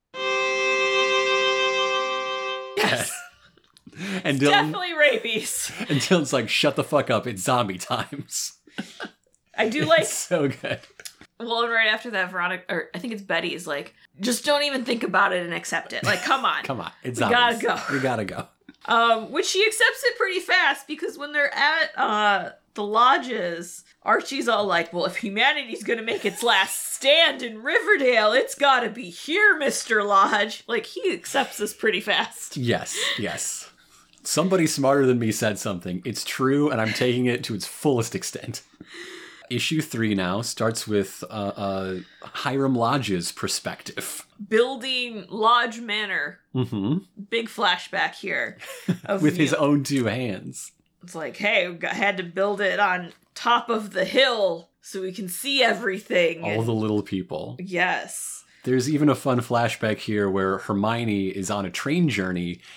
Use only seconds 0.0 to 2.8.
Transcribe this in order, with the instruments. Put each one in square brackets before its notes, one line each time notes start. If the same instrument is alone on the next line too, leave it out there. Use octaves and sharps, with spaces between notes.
[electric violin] G4 C5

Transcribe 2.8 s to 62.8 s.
yes. And Dilton, Definitely rabies. and Dilton's like, shut the fuck up, it's zombie times. I do like It's so good. Well, and right after that, Veronica, or I think it's Betty, is like, just don't even think about it and accept it. Like, come on. Come on, it's We gotta go. We gotta go. Um, which she accepts it pretty fast because when they're at uh the lodges, Archie's all like, "Well, if humanity's gonna make its last stand in Riverdale, it's gotta be here, Mister Lodge." Like he accepts this pretty fast. Yes, yes. Somebody smarter than me said something. It's true, and I'm taking it to its fullest extent. Issue three now starts with uh, uh, Hiram Lodge's perspective. Building Lodge Manor. hmm Big flashback here. Of, With his know, own two hands. it's like, hey, got, had to build it on top of the hill so we can see everything. All and- the little people. yes. There's even a fun flashback here where Hermione is on a train journey